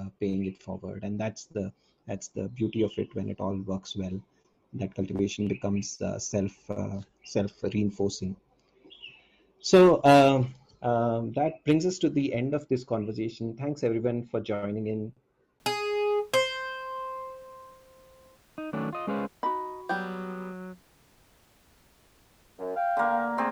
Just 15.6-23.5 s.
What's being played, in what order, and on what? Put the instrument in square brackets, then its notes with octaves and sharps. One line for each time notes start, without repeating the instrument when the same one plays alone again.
[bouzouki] G#4
C5
[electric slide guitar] D#4
D#3 F#3 A3 C#4 D4
F4 D#5
G#3 C#4 G#4 B4 C5 F5
[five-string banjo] D#4 [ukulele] F#4 B5
[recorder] F#3 [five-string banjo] G3 B3 G5
[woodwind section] F#2
F5 G5
[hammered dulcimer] D3 A#3
A3 C4 G#4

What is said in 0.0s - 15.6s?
paying it forward, and that's the that's the beauty of it when it all works well that cultivation becomes uh, self uh, self reinforcing so uh, um, that brings us to the end of this conversation. Thanks everyone for joining in.